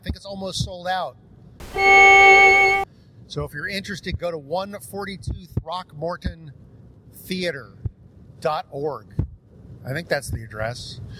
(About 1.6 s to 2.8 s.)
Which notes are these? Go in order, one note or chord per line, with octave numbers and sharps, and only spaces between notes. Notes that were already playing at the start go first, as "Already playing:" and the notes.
G4 C#7